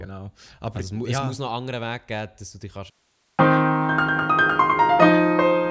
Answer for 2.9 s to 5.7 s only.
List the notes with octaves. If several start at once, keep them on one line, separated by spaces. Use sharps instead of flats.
D#3 C4 D#4
G6
F6
G6
F6
D#6
G6
F6
C6
C6
A#5
F5
F3 D#4 D#5
C5